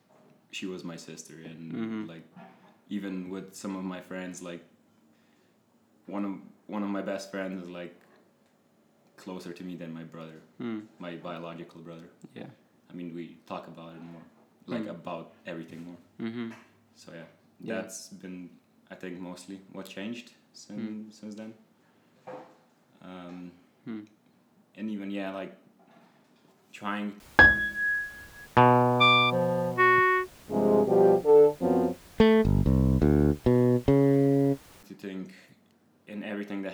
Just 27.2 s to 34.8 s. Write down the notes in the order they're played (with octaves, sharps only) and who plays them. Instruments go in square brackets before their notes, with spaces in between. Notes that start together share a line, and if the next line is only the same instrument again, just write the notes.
[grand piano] G#6
[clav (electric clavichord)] B2
[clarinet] D6
F3
F#4
[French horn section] G2 C3 F3 G#3
B2 F3 G3 G4
D3 A4
F#2 F3 F#3 B3 C4
[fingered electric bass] A3
G1
C2
D2
B2
C#3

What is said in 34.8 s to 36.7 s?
to think in everything that